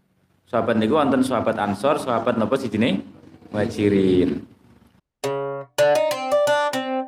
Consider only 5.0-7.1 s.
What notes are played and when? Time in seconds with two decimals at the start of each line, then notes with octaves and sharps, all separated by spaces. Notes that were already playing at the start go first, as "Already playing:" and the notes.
5.24 C#3
5.78 D3
5.95 D#4
6.11 C4
6.32 D5
6.47 D4
6.73 C4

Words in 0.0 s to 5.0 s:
Sahabat niku wonten sahabat Ansor sahabat napa sijine? Muhajirin.